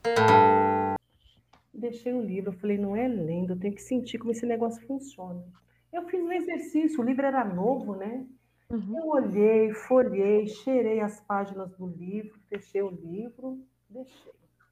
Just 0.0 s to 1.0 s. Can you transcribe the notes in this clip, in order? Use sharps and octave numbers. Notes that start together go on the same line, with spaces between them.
A#3
A2
G2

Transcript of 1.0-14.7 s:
Deixei o livro, falei, não é lendo, eu tenho que sentir como esse negócio funciona. Eu fiz um exercício, o livro era novo, né? Uhum. Eu olhei, folhei, cheirei as páginas do livro, fechei o livro, deixei.